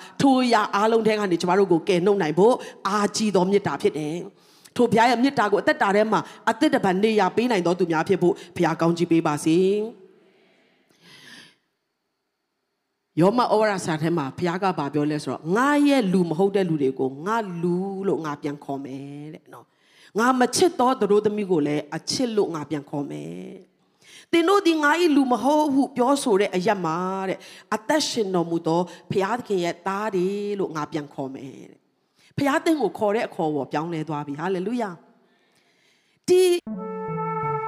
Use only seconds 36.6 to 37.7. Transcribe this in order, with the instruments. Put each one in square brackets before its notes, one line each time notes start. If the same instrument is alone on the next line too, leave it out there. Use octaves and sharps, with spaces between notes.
[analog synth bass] A3
[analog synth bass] F#3 [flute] A4
[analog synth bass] E3
D3